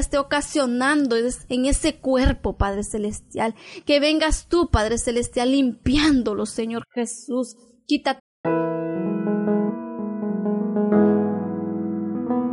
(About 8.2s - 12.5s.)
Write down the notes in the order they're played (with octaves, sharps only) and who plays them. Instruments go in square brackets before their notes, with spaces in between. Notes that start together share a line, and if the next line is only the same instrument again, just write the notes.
[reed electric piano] E3 [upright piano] A#3 E4 B4 E5
[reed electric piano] F#3
G#3
G#3
G#3
A#3
G#3
G#3
F#3
G#3
A#3
G#3
[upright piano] G#2 E3 B3 E4 G#4 [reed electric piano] G#3
[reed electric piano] F#3
B3
A#3
B3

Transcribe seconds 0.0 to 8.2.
esté ocasionando en ese cuerpo, Padre Celestial. Que vengas tú, Padre Celestial, limpiándolo, Señor Jesús. Quita